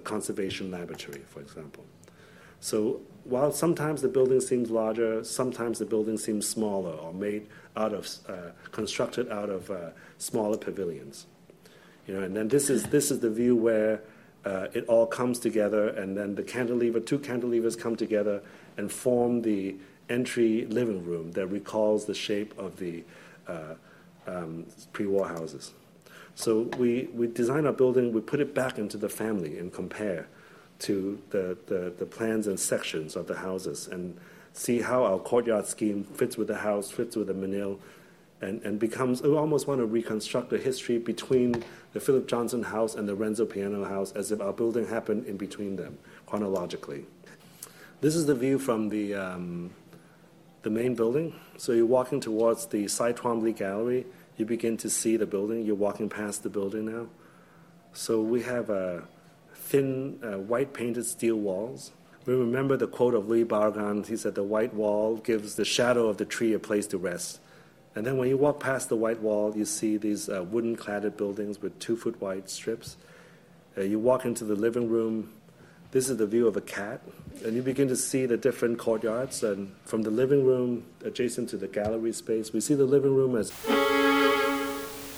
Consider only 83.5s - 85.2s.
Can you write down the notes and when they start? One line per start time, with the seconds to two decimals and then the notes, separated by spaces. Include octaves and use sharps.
83.66 C#4 G#4 A4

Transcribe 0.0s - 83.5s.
conservation laboratory, for example. So while sometimes the building seems larger, sometimes the building seems smaller or made out of, uh, constructed out of uh, smaller pavilions. You know, and then this is, this is the view where uh, it all comes together, and then the cantilever, two cantilevers come together and form the entry living room that recalls the shape of the uh, um, pre-war houses. So we, we design our building, we put it back into the family and compare to the, the, the plans and sections of the houses and see how our courtyard scheme fits with the house, fits with the Menil, and, and becomes, we almost want to reconstruct the history between the Philip Johnson house and the Renzo Piano house as if our building happened in between them chronologically. This is the view from the, um, the main building. So you're walking towards the Cy Twombly Gallery, you begin to see the building. You're walking past the building now. So we have a thin uh, white painted steel walls. We remember the quote of Luis Barragán. He said, The white wall gives the shadow of the tree a place to rest. And then when you walk past the white wall, you see these uh, wooden cladded buildings with two foot wide strips. Uh, you walk into the living room. This is the view of a cat, and you begin to see the different courtyards. And from the living room adjacent to the gallery space, we see the living room as